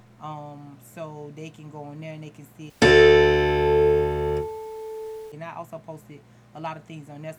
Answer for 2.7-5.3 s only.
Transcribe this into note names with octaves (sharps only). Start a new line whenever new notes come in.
D2 A4